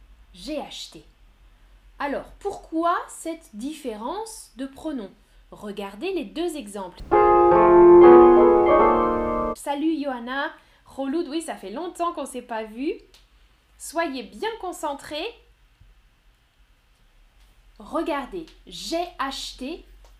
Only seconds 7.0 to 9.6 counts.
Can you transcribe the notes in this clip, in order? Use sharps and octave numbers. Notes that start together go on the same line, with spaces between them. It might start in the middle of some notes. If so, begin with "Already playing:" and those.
F4 G#4 A#4 C5
F3 A3
B3 G#4 C#5 C6
G#3 B3 A4
D#4 C#5 D5 C6
A#3 A4 C5 C6